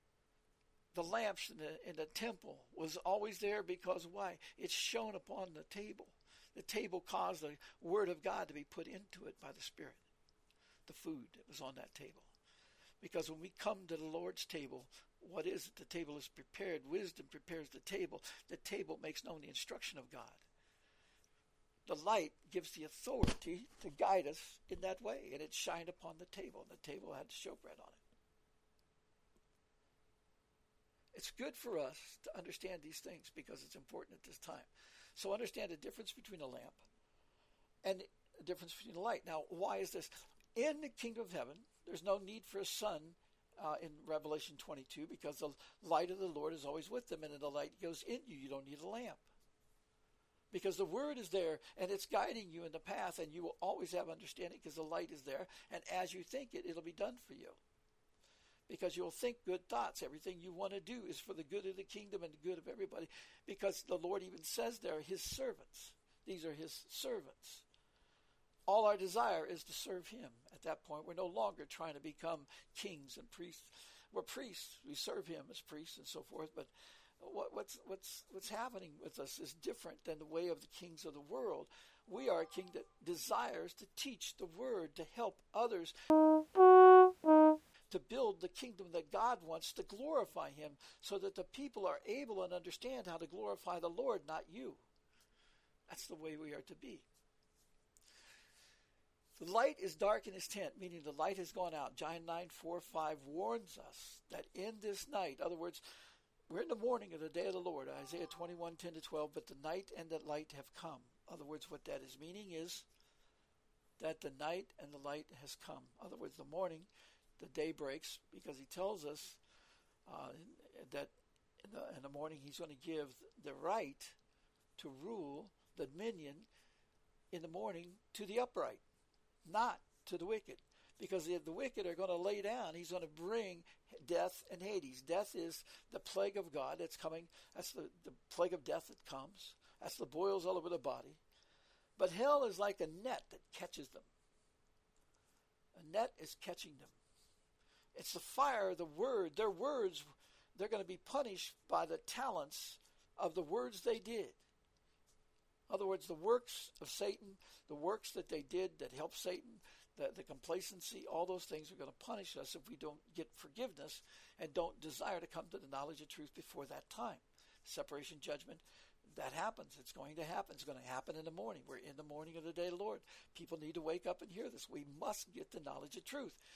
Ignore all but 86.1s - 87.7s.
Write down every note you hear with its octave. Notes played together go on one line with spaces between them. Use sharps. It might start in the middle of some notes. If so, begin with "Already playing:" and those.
Already playing: D#4
F#4
D#4